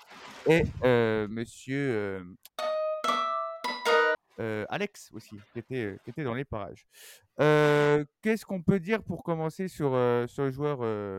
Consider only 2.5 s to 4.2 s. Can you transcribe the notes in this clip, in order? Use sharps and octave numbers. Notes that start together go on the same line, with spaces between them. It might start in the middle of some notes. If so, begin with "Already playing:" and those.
D#5
E5 D6
B5
D#4 A#4 B4 D#5